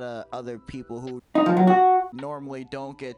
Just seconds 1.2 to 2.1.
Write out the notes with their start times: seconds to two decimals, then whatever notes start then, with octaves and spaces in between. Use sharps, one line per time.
1.35 D#4
1.46 F3
1.57 F#3
1.67 F#4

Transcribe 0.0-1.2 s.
of other people who